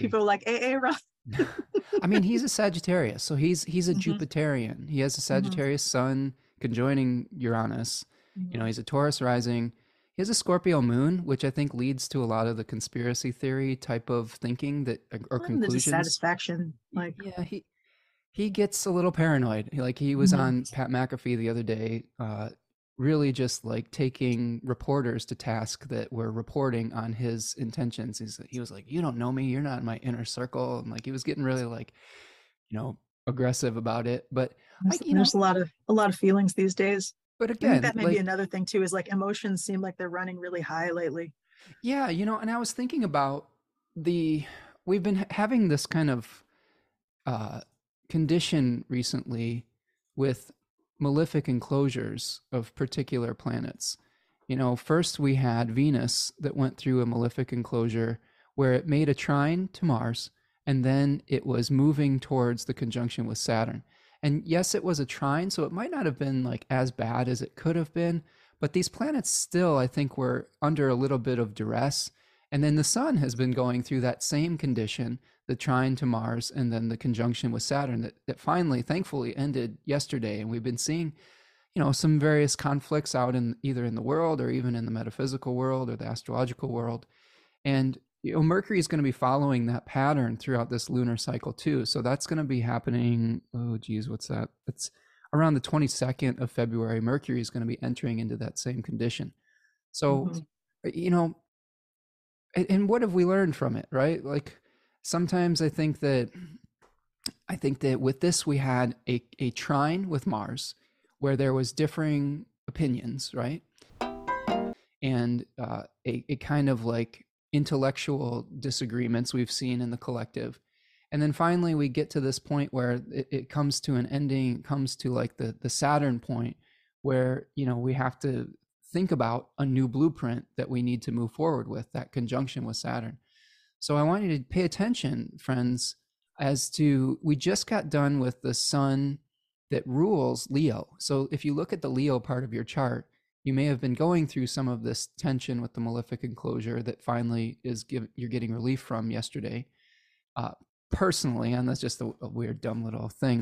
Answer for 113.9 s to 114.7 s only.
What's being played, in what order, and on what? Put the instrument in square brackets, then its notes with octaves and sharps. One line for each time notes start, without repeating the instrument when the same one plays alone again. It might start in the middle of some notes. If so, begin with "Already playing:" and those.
[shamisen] B3 E4 G4
[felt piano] C5 B5
[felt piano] G3 A#3 [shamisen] D#4 F4 F5